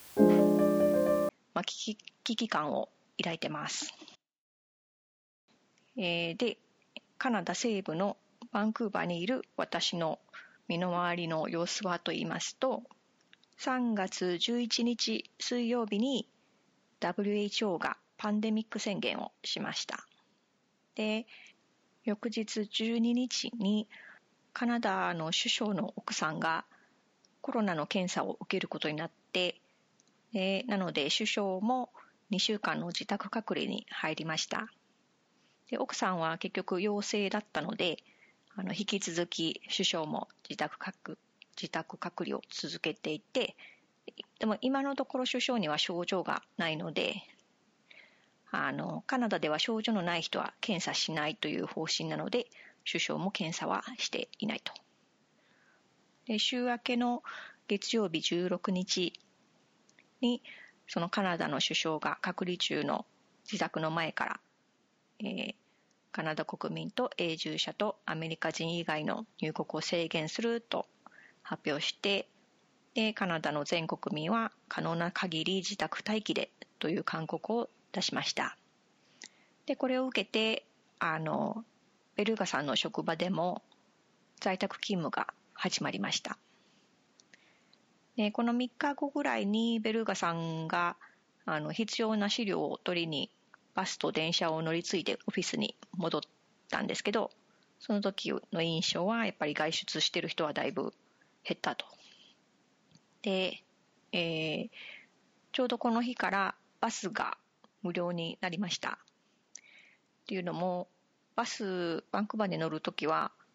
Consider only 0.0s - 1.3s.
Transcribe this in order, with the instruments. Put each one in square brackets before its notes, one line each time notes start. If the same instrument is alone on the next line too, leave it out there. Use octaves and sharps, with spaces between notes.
[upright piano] F3 G#3 D4 G#4 [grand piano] C5
[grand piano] D5
D5
D5
C5
D5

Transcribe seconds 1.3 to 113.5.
まあ、危機危機感を抱いてます。えー、で、カナダ西部のバンクーバーにいる私の身の回りの様子はと言いますと、3月11日水曜日に WHO がパンデミック宣言をしました。で、翌日12日に カナダの首相の奥さんがコロナの検査を受けることになって、でなので首相も 2週間の自宅隔離に入りました。で奥さんは結局陽性だったので、あの引き続き首相も自宅隔自宅隔離を続けていて、でも今のところ首相には症状がないので、あの、カナダでは症状のない人は検査しないという方針なので、首相も検査はしていないと。で週明けの 月曜日16日 に、そのカナダの首相が隔離中の自宅の前から、えー、カナダ国民と永住者とアメリカ人以外の入国を制限すると発表して、で、カナダの全国民は可能な限り自宅待機でという勧告を出しました。で、これを受けて、あの、ベルーガさんの職場でも在宅勤務が始まりました。で、この3日後ぐらいにベルーガさんが、あの、必要な資料を取りにバスと電車を乗り継いでオフィスに戻ったんですけど、その時の印象はやっぱり外出してる人はだいぶ減ったと。で、えー、ちょうどこの日からバスが無料になりました。っていうのも、バス、バンクーバーで乗るときは、